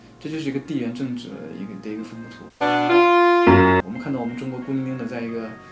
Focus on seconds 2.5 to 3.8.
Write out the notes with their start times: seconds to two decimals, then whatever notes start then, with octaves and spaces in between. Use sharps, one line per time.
2.60 B2 B3 D4
2.89 F4
3.47 F#2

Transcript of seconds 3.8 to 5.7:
我们看到我们中国孤零零的在一个